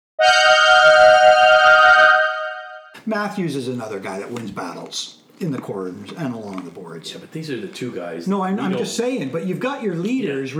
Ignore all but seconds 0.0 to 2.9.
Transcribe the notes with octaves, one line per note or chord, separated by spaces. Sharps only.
D#5 F#5 F6 G6